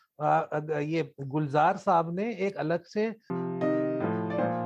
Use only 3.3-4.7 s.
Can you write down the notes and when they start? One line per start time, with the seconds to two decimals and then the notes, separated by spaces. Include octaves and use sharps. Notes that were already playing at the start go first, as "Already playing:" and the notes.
Already playing: C3 F3
3.61 C3 D#3 D#5
4.00 A2 F3
4.30 D5
4.38 A#2 C5
4.42 F3